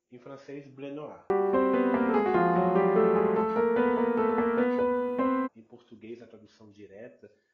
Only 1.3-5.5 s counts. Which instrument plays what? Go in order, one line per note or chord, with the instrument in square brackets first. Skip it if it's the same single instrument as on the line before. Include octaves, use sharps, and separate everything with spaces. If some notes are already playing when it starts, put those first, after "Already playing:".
Already playing: [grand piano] G3 F#4 G4
C4 C5
B3 B4
A#3 A#4
A4
G#3 G#4
F#4
F3 F4
F#3 F#4
G3 G4
A3 A4
G#3 G#4
A3 A4
A#3 A#4
B3 B4
A#3 A#4
A3 A4
A4
A#3 A#4
B3 B4
B3 B4
C4 C5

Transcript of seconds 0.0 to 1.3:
Em francês, blé noir.